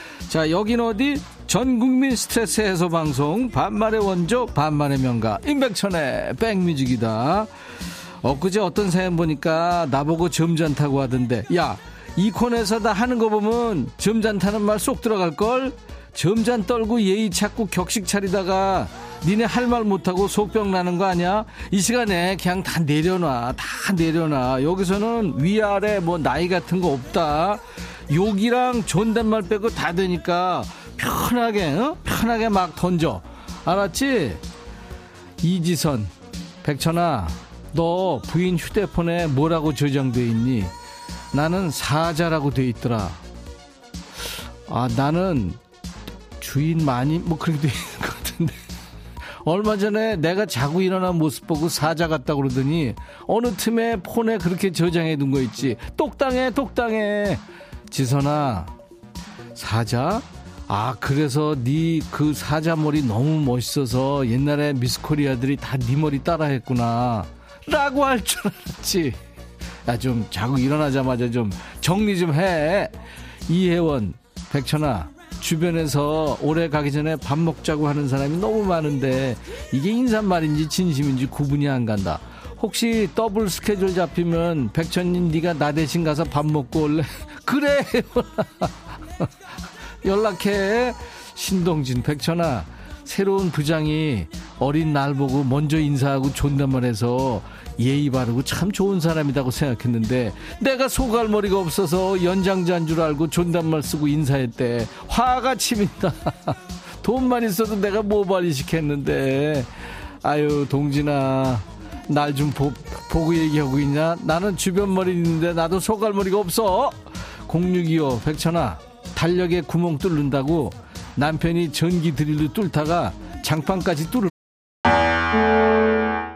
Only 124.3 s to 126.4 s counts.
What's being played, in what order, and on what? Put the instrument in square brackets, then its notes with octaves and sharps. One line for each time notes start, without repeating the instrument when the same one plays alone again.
[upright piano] E2
[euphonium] A3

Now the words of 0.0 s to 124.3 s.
자, 여긴 어디? 전 국민 스트레스 해소 방송 반말의 원조 반말의 명가 임백천의 백뮤직이다. 엊그제 어떤 사연 보니까 나보고 점잖다고 하던데 야이 코너에서 다 하는 거 보면 점잖다는 말쏙 들어갈걸 점잔 떨고 예의 찾고 격식 차리다가 니네 할말 못하고 속병 나는 거 아니야? 이 시간에 그냥 다 내려놔. 다 내려놔. 여기서는 위아래 뭐 나이 같은 거 없다. 욕이랑 존댓말 빼고 다 되니까 편하게, 어? 편하게 막 던져. 알았지? 이지선, 백천아, 너 부인 휴대폰에 뭐라고 저장돼 있니? 나는 사자라고 돼 있더라. 아, 나는 주인 많이 뭐 그렇게 돼 있는 것 같은데. 얼마 전에 내가 자고 일어난 모습 보고 사자 같다 그러더니 어느 틈에 폰에 그렇게 저장해 둔거 있지. 똑당해 똑당해. 지선아 사자? 아 그래서 네그 사자 머리 너무 멋있어서 옛날에 미스 코리아들이 다네 머리 따라 했구나. 라고 할줄 알았지 야좀 자고 일어나자마자 좀 정리 좀해 이혜원 백천아 주변에서 올해 가기 전에 밥 먹자고 하는 사람이 너무 많은데 이게 인사말인지 진심인지 구분이 안 간다. 혹시 더블 스케줄 잡히면 백천님 네가 나 대신 가서 밥 먹고 올래? 그래 연락해 신동진 백천아 새로운 부장이 어린 날 보고 먼저 인사하고 존댓말해서 예의 바르고 참 좋은 사람이라고 생각했는데 내가 소갈머리가 없어서 연장자인 줄 알고 존댓말 쓰고 인사했대. 화가 치민다. 돈만 있어도 내가 모발이식 했는데. 아유 동진아. 날좀 보고 얘기하고 있냐? 나는 주변 머리 있는데 나도 소갈머리가 없어. 0625 백천아. 달력에 구멍 뚫는다고 남편이 전기 드릴로 뚫다가 장판까지 뚫을